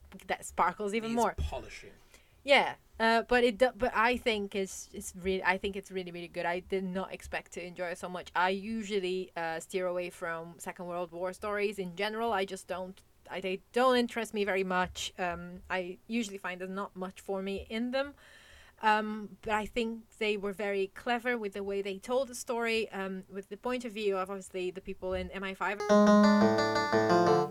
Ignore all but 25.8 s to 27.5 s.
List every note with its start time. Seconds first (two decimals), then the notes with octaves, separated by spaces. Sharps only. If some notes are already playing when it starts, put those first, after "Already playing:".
Already playing: G#4
25.90 G#3
26.07 G#3
26.24 D4
26.41 A2
26.58 D4
26.75 D4
26.93 A2
27.10 F3
27.27 D3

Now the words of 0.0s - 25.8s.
that sparkles even Needs more. polishing. Yeah, uh, but it but I think it's it's really I think it's really really good. I did not expect to enjoy it so much. I usually uh, steer away from Second World War stories in general. I just don't. I they don't interest me very much. Um, I usually find there's not much for me in them. Um, but I think they were very clever with the way they told the story, um, with the point of view of obviously the people in MI5.